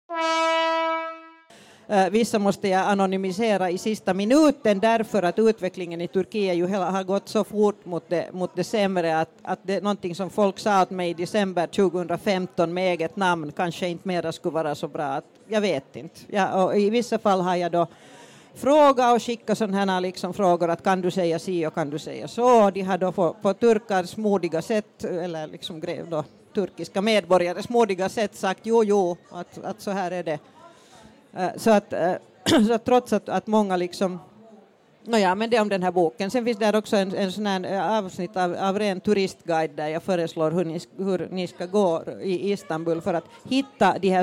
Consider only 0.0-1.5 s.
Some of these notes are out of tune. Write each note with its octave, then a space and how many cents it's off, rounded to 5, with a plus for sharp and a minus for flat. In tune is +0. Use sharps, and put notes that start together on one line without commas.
E4 -20